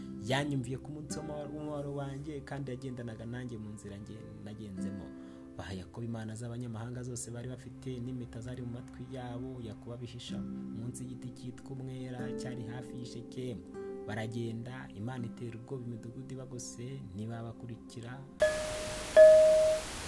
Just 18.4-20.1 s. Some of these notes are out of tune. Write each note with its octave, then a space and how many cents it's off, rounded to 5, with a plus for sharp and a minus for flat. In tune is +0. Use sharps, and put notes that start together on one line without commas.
D#5 -15
D#5 +10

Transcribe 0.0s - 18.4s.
Yanyumviye ku munsi w'umubaro wanjye kandi yagendanaga nanjye mu nzira nagenzemo. Yakobo imana z'abanyamahanga zose bari bafite n'impeta zari mu matwi yabo yakuba bihisha munsi y'igiti cyitwa umwera cyari hafi y'ishekemu baragenda imana itera ubwoba imidugudu ibagose ntibabakurikira